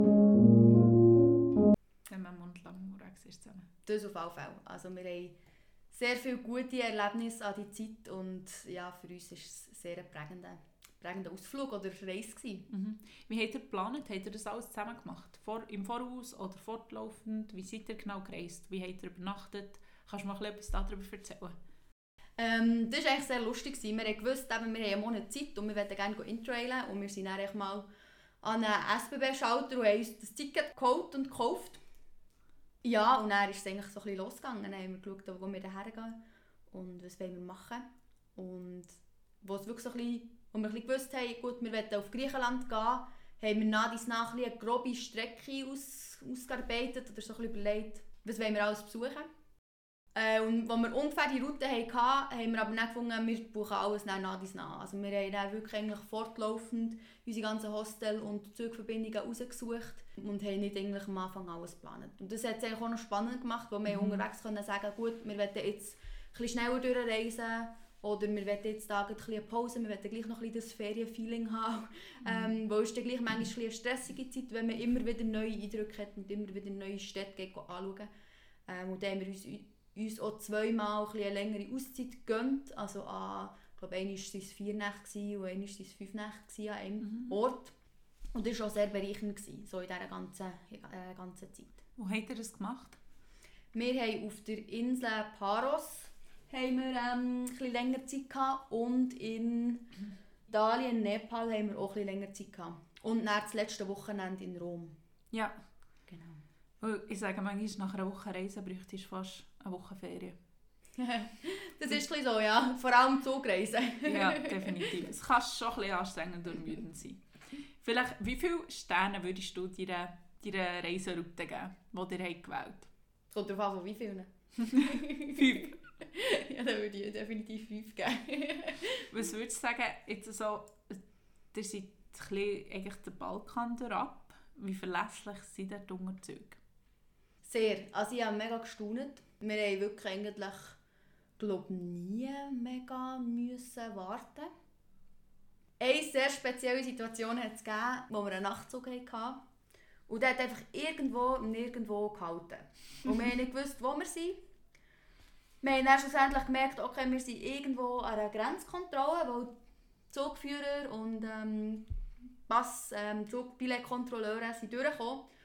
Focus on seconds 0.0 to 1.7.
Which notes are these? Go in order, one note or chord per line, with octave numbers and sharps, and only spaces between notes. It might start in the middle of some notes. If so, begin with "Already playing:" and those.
Already playing: G#3 C#4
A#2
F4
C#4
G#3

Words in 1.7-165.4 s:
wenn man monatelang unterwegs ist zusammen. Das auf jeden Fall. Also wir haben sehr viele gute Erlebnisse an die Zeit und ja, für uns ist es sehr prägender prägender Ausflug oder Reise Mhm. Wie habt ihr geplant? Habt ihr das alles zusammen gemacht? Vor, Im Voraus oder fortlaufend? Wie seid ihr genau gereist? Wie habt ihr übernachtet? Kannst du mal etwas darüber erzählen? Ähm, das war eigentlich sehr lustig. Wir haben gewusst, eben, wir haben einen Monat Zeit und wir wollten gerne intrailen und wir sind dann mal an einen SBB-Schalter und haben uns das Ticket geholt und gekauft. Ja, und dann ist es eigentlich so ein bisschen losgegangen. Dann haben wir geschaut, wo wir hergehen und was wollen wir machen. Und wo es wirklich so ein bisschen und wir ein gewusst haben, gut, wir wollen auf Griechenland gehen, haben wir nach dies nach eine grobe Strecke aus, ausgearbeitet oder so ein überlegt, was wollen wir alles besuchen. Äh, und als wir ungefähr die Route hatten, haben wir aber nicht gefunden, wir buchen alles nach dies nach. Also wir haben dann wirklich eigentlich fortlaufend unsere ganzen Hostel- und Zugverbindungen rausgesucht und haben nicht eigentlich am Anfang alles geplant. Und das hat es eigentlich auch noch spannend gemacht, weil wir mhm. unterwegs können sagen gut, wir wollen jetzt ein bisschen schneller durchreisen oder wir wollen jetzt da ein bisschen Pause, wir wollen gleich noch ein bisschen das Ferienfeeling haben. Mhm. Ähm, wo ist dann gleich manchmal eine stressige Zeit, wenn man immer wieder neue Eindrücke hat und immer wieder neue Städte geht anschauen. Ähm, und dann haben wir uns, uns auch zweimal ein eine längere Auszeit gegönnt. Also an, ich glaube, einmal waren es vier Nächte und einmal waren es fünf Nächte an einem mhm. Ort. Und das war auch sehr bereichernd, so in dieser ganzen, äh, ganzen Zeit. Wo habt ihr das gemacht? Wir haben auf der Insel Paros haben wir ähm, ein länger Zeit gehabt und in Italien, Nepal haben wir auch ein länger Zeit gehabt. Und nach das letzte Wochenende in Rom. Ja. Genau. Ich sage manchmal, nach einer Woche Reise bräuchte ich fast eine Woche Ferien. das ist so, ja. Vor allem Zugreisen. ja, definitiv. Es kann schon ein bisschen anstrengend und müde sein. Vielleicht, wie viele Sterne würdest du deiner, deiner Reiseroute geben, die ihr gewählt habt? Es kommt darauf an, von wie vielen. Fünf. ja, dann würde ich definitiv fünf geben. Was würdest du sagen, jetzt so, ihr seid eigentlich den Balkan ab. Wie verlässlich sind die Unterzüge? Sehr. Also ich habe mega gestaunt. Wir haben wirklich eigentlich, glaube nie mega müssen warten. Eine sehr spezielle Situation hat es gegeben, wo wir einen Nachtzug hatten. Und der hat einfach irgendwo nirgendwo gehalten. Und wir haben nicht gewusst, wo wir sind. Wir haben dann schlussendlich gemerkt, okay, wir sind irgendwo an einer Grenzkontrolle, wo Zugführer und ähm, Pass, ähm, Zugbilletkontrolleure sind durchgekommen